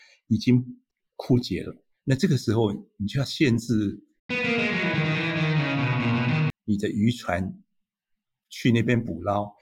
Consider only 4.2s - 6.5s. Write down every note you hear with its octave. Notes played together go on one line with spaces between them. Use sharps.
B3
A#3
G#3
F#3
E3
D#3
D#3
E3
D#3
C#3
B2
A#2
B2
D#3